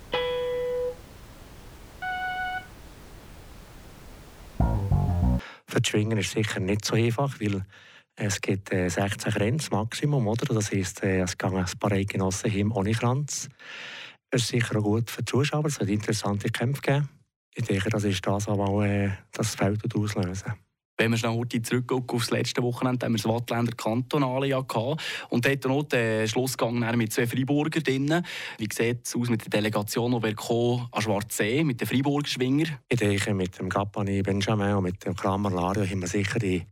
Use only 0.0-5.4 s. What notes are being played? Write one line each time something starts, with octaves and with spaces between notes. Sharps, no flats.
B4 G#5
F#5
A1
G2
F#1
F2
B1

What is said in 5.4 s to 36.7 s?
Für die Schwingen ist es sicher nicht so einfach, weil es gibt äh, 16 Grenzen Maximum, oder? Das heisst, äh, es gehen ein paar Eidgenossen hin ohne Kranz. Das ist sicher auch gut für die Zuschauer, es wird interessante Kämpfe geben. Ich denke, das ist das, was äh, das Feld auslösen wenn wir schnell heute zurückgucken auf das letzte Wochenende, haben wir das Wattländer Kantonale ja gehabt. Und dort noch den Schlussgang mit zwei Freiburger drinnen. Wie sieht es aus mit der Delegation, die wir an Schwarzsee mit den Freiburger Schwinger? Ich denke, mit dem Gappani Benjamin und mit dem Kramer Lario haben wir sicher die